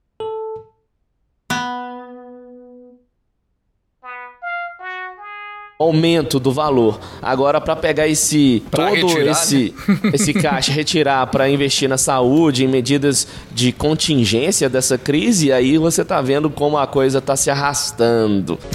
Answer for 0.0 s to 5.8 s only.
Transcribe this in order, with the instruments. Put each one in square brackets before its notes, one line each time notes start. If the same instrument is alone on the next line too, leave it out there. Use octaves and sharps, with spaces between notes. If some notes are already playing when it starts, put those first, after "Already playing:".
[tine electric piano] A4
[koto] B3
[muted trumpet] B3
F5
F#4
G#4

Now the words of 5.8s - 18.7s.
aumento do valor. Agora para pegar esse Pra todo retirar, esse esse caixa retirar para investir na saúde, em medidas de contingência dessa crise, aí você tá vendo como a coisa tá se arrastando.